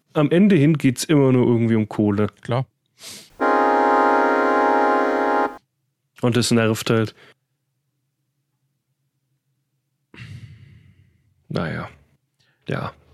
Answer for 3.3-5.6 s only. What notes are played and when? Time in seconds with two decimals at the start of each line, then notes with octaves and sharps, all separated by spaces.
3.40 C4 C#4 D#4 F4 G#4 A#4